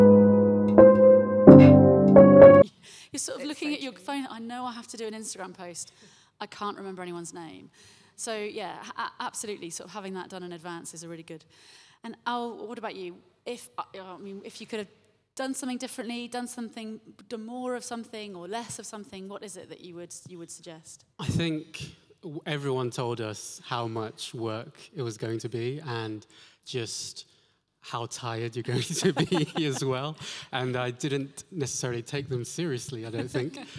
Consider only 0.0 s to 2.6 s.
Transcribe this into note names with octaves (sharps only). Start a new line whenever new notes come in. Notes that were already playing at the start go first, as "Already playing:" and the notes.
Already playing: G#2 B4
C5
G2 D3 G3 C4
C#5
C#5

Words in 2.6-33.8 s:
You, are sort of it's looking so at your true. phone. I know I have to do an Instagram post. I can't remember anyone's name. So yeah, absolutely. Sort of having that done in advance is a really good. And Al, what about you? If uh, I mean, if you could have done something differently, done something, done more of something or less of something, what is it that you would you would suggest? I think everyone told us how much work it was going to be and just how tired you're going to be as well. And I didn't necessarily take them seriously, I don't think,